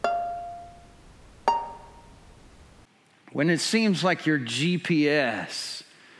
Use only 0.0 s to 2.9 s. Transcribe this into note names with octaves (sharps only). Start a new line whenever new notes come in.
F5
A#5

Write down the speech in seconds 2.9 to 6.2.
When it seems like your GPS